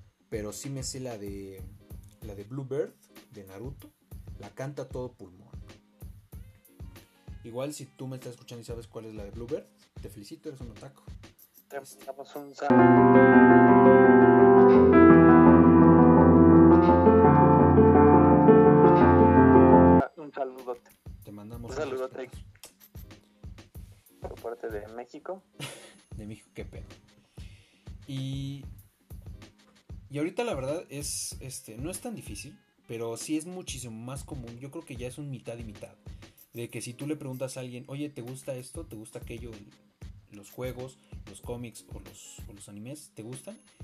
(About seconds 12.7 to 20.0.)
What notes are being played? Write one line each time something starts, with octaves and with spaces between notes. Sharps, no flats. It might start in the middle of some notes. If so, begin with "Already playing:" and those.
Already playing: B2 C4
F4
G3
C4
B2
F4
G3
C4
B2
F4
G3
B3
F2
E4
E3
B3
F2
E4
E3
B3
F2
E4
E3
F3
F2
A3
D3
F3
F2
A3
D3
F3
F2
A3
D3
F3
F2
A3
C3
F3
F2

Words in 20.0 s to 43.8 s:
un saludote. Te mandamos un saludote por parte de México. de México, qué pedo. Y, y ahorita la verdad es, este, no es tan difícil, pero sí es muchísimo más común. Yo creo que ya es un mitad y mitad de que si tú le preguntas a alguien, oye, ¿te gusta esto? ¿Te gusta aquello? Los juegos, los cómics o los, los animes, ¿te gustan?